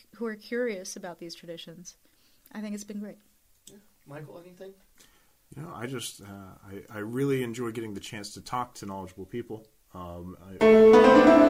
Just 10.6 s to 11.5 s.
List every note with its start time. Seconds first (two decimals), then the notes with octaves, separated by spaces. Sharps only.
10.61 A3
10.93 B3
11.04 C4
11.15 D4
11.27 E4